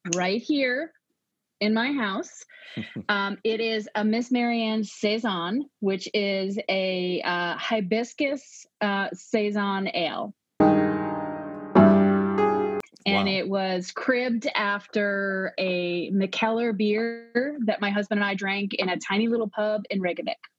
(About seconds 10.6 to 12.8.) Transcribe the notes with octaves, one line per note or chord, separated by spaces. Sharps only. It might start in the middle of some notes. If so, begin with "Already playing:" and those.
Already playing: G2 D#3 G#3 D#4
G2 G3 E4
G#4